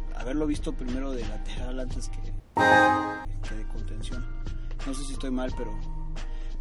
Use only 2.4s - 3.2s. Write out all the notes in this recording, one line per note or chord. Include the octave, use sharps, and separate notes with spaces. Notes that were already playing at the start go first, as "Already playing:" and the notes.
C4 D#4 G#4 C5 A#5
G#5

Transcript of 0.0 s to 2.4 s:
haberlo visto primero de lateral antes que,